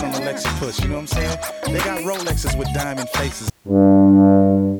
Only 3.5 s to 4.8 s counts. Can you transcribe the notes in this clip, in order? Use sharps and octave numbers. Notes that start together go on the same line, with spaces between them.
G2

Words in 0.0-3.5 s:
on the Lexus push, you know what I'm saying? They got Rolexes with diamond faces